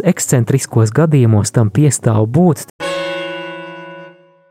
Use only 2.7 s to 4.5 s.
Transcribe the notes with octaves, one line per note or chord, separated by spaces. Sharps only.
E3 F3 C#5